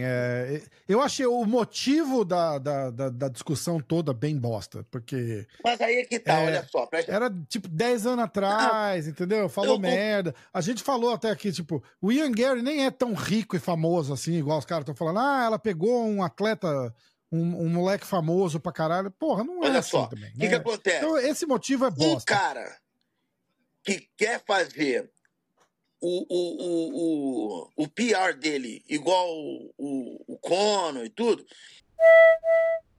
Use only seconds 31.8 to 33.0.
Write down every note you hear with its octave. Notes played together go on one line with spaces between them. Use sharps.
E5
E5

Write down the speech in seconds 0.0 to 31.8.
É, eu achei o motivo da, da, da, da discussão toda bem bosta, porque Mas aí é que tá, É. olha só. Presta... era tipo 10 anos atrás, entendeu? Falou eu- merda. A gente falou até aqui, tipo, o Ian Gary nem é tão rico e famoso assim, igual os caras estão falando. Ah, ela pegou um atleta, um, um moleque famoso pra caralho. Porra, não é Olha assim só, também. o que, né? que acontece? Então, esse motivo é um bosta. cara que quer fazer o, o, o, o, PR dele igual o, o, Cono e tudo,